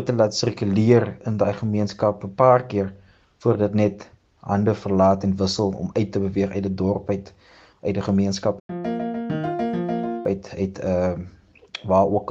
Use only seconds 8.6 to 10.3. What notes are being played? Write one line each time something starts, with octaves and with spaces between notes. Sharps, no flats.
F3
A#3
A#3
A#3
D#3
F4
A#3
F3
A#3
F4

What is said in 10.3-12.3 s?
uit uit ehm uh, waar ook